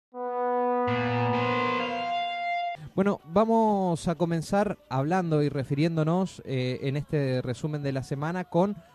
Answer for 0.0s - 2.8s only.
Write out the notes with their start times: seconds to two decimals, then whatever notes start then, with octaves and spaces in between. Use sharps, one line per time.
0.15 B3
0.88 A#2
1.34 A#4 C5
1.80 F5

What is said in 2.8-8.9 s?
Bueno, vamos a comenzar hablando y refiriéndonos eh, en este resumen de la semana con